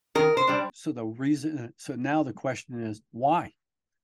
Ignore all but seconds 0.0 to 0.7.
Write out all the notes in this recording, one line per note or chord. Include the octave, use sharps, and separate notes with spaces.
D#3 A#4
C5
G3 D4